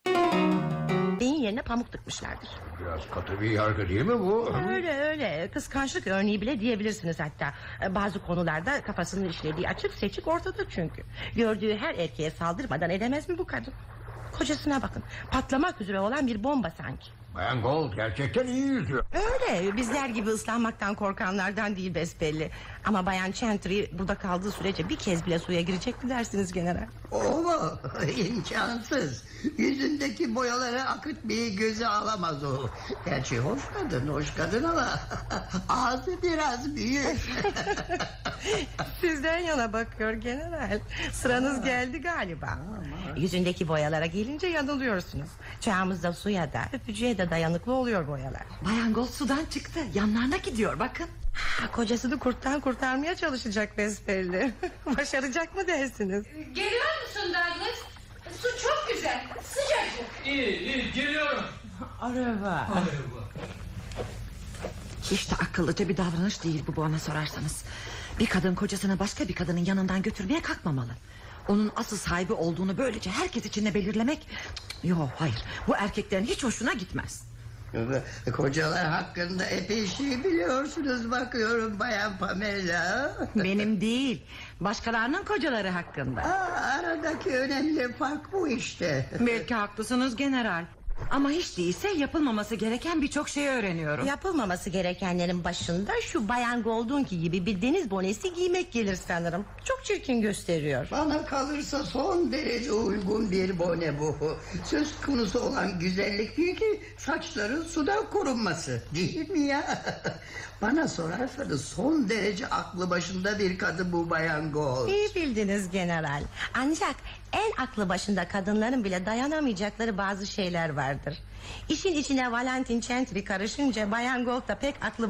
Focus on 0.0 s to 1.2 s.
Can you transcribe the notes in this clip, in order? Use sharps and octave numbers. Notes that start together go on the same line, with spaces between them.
F#4
F4
E4
F#3 D#4
D#2
D#2
F#3 G4